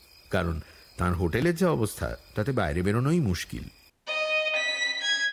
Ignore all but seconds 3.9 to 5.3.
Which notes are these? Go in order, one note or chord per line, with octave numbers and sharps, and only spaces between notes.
D#5
B6
G#6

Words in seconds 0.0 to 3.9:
কারণ তার হোটেলের যে অবস্থা, তাতে বাইরে বেরোনোই মুশকিল,